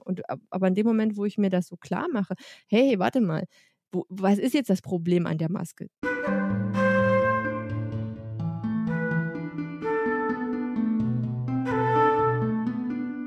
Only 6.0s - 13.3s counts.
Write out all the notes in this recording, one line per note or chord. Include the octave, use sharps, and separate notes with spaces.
D4 B4
D5
G3 C5
A2
G3 C5
A2
A2
D4
A2
A2
A2
E3
A3
E3 B4
E3
D4
D4
D4 A4
B3
B3
D4
A3
B2
B2
C4
B4
B2 A4
D4
B2
A3
B3
D4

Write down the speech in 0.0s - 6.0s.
Und aber in dem Moment, wo ich mir das so klar mache, hey, warte mal, wo, was ist jetzt das Problem an der Maske?